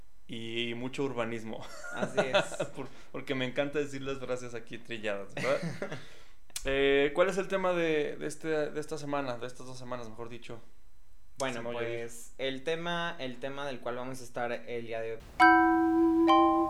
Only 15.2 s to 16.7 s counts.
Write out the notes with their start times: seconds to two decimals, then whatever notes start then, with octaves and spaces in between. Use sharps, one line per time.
15.40 E4 F#5 B5 E6 G6
16.27 D#5 G5 C6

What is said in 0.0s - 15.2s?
y mucho urbanismo. Así es. porque me encanta decir las frases aquí trilladas, ¿verdad? eh, ¿Cuál es el tema de, de, este, de esta semana, de estas dos semanas, mejor dicho? Bueno, pues el tema, el tema del cual vamos a estar el día de hoy